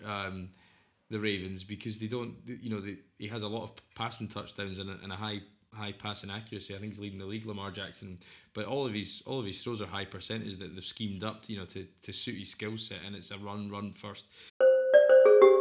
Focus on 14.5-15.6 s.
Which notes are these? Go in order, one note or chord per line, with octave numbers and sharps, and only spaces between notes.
C5
D5
C5
G#4
G4